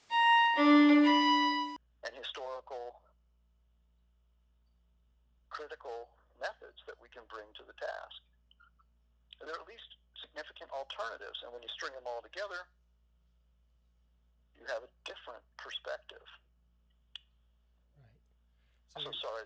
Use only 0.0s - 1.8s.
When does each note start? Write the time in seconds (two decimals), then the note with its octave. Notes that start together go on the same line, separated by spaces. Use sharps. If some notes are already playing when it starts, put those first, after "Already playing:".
0.10 A#5
0.56 D4
1.04 B5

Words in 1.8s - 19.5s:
and historical critical methods that we can bring to the task. They're at least significant alternatives, and when you string them all together, you have a different perspective. Right. So I'm so sorry